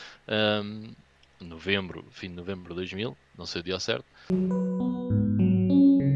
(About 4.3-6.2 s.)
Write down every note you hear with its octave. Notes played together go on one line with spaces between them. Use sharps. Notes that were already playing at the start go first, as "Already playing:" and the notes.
Already playing: F#3
B4
B3
G#2
F#3
C#4
C#3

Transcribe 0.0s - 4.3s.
um, novembro, fim de novembro de 2000, não sei o dia certo.